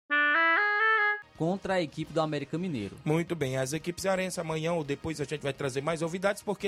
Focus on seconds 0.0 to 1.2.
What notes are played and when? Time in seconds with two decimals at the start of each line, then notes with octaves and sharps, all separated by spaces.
0.11 D4
0.35 E4
0.57 G#4
0.80 A4
0.98 G#4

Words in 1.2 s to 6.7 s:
contra a equipe do América Mineiro. Muito bem, as equipes cearenses amanhã ou depois a gente vai trazer mais novidades porque